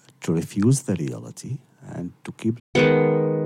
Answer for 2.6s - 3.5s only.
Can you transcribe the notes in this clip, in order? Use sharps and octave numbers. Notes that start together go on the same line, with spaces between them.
D#3 G#3 B3 F#5